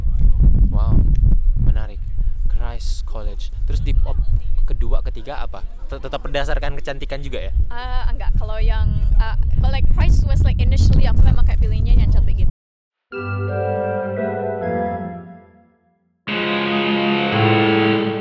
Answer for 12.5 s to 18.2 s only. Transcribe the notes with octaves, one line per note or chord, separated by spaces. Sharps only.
G2 B3 G4 F6 E7
G#2 G3 A4 C5 D5 F#5
A3 G4 G#4 B4 E5 F#5
F2 G3 A#3 A4 F5 G#6
C#2 C#3 F3 F#3 G#3
A2 G3 G#3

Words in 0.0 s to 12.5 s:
Wow, menarik. Christ College. Terus di op ketiga apa? Tet- Tetap berdasarkan kecantikan juga ya? Uh, enggak, kalau yang uh, but like Christ was like initially aku memang kayak pilihnya yang cantik gitu.